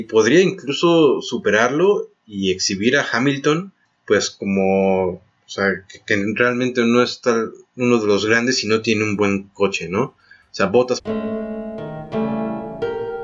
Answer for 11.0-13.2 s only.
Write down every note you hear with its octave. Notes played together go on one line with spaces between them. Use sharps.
G#3 A3 C#4
D#3
C#3 E3 G3 A3
G4 A#4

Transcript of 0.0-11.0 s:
podría incluso superarlo y exhibir a Hamilton, pues como, o sea, que, realmente no es uno de los grandes y no tiene un buen coche, ¿no? O sea, Bottas